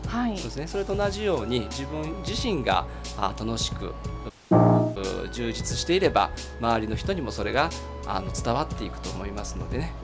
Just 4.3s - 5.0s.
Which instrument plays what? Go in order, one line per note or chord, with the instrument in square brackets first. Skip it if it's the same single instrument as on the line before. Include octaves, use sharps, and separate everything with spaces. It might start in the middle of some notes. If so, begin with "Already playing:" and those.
[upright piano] A#1 A#2 F3 D#4